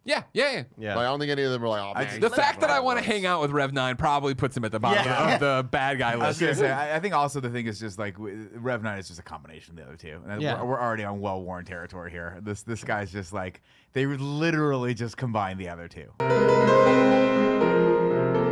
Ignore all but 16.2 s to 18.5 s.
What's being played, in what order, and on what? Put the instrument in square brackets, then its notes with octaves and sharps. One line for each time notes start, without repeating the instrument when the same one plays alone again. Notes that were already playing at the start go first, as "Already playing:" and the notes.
Already playing: [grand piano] C3 A#4
B4
G#3
B4
G#3
C5
C4 B4
C4
G#3
F3 A#4
F3
C3
A#3 A4